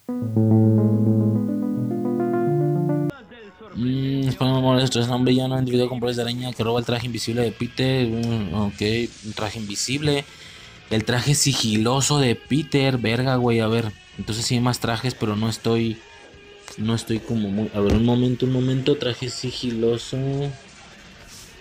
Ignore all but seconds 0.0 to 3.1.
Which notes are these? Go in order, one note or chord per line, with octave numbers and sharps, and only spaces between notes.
B3
A2
A2
A2
G#3
G#3
B3
A2
G#3
B3
D4
B3
B2
F4
B3
F4
F4
D3
D4
F3
D4